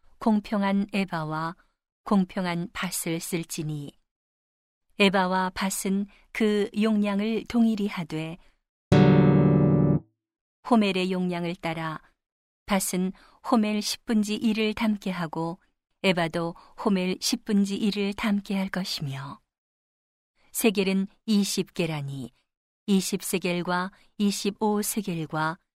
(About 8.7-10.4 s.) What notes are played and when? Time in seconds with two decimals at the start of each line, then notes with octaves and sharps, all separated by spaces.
8.92 E2 A#2 D3 F#3 G3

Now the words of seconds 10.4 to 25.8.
호멜의 용량을 따라 밭은 호멜 10분지 1을 담게 하고 에바도 호멜 10분지 1을 담게 할 것이며 세겔은 20계라니 20세겔과 25세겔과